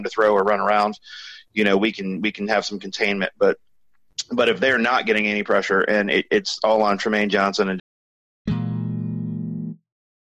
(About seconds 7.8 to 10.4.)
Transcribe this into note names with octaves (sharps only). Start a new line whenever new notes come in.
A#2 E3 G#3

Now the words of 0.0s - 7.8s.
to throw or run around, you know, we can we can have some containment. But but if they're not getting any pressure and it, it's all on Trumaine Johnson and